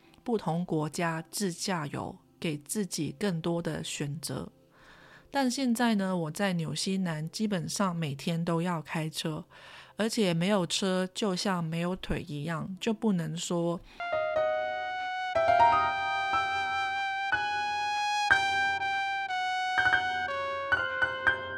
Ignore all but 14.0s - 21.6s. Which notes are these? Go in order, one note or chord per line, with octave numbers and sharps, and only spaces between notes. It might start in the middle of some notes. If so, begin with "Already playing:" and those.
Already playing: F5
D#5
D#5 F#5
E5 G5
F5
A#5
D#6
E6
G#5 F#6
G5 G6
G5
F#5
G6
F#6
G6
C#5
F#6
C5 F6
F#6
G6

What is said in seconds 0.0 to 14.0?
不同国家自驾游，给自己更多的选择。但现在呢，我在纽西兰基本上每天都要开车，而且没有车就像没有腿一样，就不能说